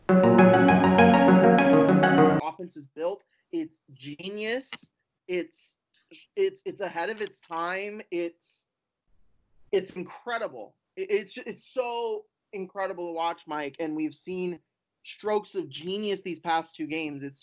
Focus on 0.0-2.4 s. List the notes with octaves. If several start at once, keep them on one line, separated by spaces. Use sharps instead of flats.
F#3
A#2 A#5
F#3 G#5
C#4 F#5
F#2 G#5
F#3 A#5
A#3 G#5
C#4 A#5
F#3
A#3
C#4 G#5
D#3
F#3
C#4 F#5
D#3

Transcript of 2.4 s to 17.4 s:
offense is built. It's genius. It's it's it's ahead of its time. It's it's incredible. It's it's so incredible to watch, Mike. And we've seen strokes of genius these past two games. It's